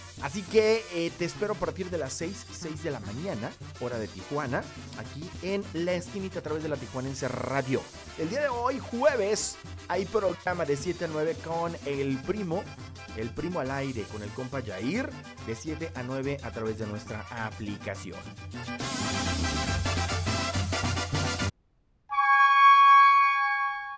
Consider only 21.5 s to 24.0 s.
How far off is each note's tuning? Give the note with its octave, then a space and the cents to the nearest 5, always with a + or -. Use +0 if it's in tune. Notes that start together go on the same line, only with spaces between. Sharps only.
G#5 -20 C#6 +10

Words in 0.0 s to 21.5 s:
Así que eh, te espero a partir de las 6, 6 de la mañana, hora de Tijuana, aquí en La Esquinita a través de la Tijuanense Radio. El día de hoy, jueves, hay programa de 7 a 9 con el primo el primo al aire con el compa Jair de 7 a 9 a través de nuestra aplicación.